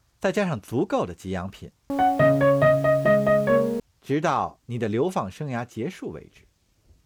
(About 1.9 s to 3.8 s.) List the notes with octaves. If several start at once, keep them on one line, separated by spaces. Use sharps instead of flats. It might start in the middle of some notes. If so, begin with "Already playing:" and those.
Already playing: C#4
F#5
C#3 D#5
C#5
C#3 D#5
D#5
G#3 D#5
D#5
A#3 C#5